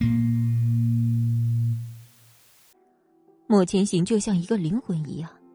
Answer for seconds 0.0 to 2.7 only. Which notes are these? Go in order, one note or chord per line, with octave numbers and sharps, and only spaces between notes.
A#2 A#3